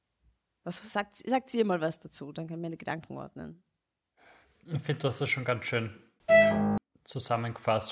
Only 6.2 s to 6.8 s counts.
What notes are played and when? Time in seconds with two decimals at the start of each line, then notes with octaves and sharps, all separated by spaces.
6.29 G#1 E5
6.51 G#1